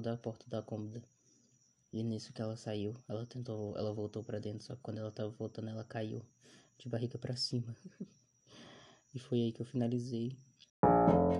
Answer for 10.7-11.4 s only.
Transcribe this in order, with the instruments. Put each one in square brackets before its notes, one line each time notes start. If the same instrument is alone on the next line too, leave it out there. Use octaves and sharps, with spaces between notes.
[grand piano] A#1
F1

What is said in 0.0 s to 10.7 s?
da porta da cômoda. E nisso que ela saiu, ela tentou, ela voltou para dentro, só que quando ela tava voltando, ela caiu de barriga para cima. e foi aí que eu finalizei